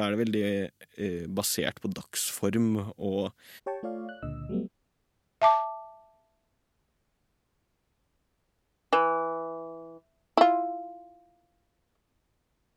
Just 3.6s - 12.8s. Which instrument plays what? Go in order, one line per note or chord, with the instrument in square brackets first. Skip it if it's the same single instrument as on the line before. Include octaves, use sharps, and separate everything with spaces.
[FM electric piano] G4 C#5 G5 A5 C#6
A3 F4 C#5 D5 F5
F#6
C#2 A#2 D3 D#5 E6
F#3 G3 A3 B3
[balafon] E5 A5 D6
[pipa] E3
[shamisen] E4 F4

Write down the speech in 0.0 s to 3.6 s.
er det veldig eh, basert på dagsform og